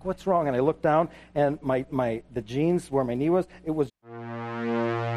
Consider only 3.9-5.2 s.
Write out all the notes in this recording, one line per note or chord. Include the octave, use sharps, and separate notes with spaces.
A#2